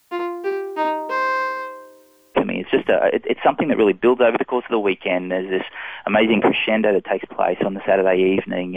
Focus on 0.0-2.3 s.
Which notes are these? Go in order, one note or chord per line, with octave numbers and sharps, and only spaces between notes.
F4
G4
D#4
C5